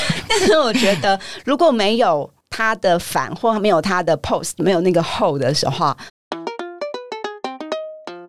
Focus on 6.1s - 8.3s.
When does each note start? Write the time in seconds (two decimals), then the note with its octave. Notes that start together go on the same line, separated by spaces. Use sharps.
6.32 E3
6.47 A#4
6.59 F4
6.81 D5
6.94 B4
7.12 A4
7.24 G#4
7.44 C4
7.60 D#4
7.72 D#5
8.07 F3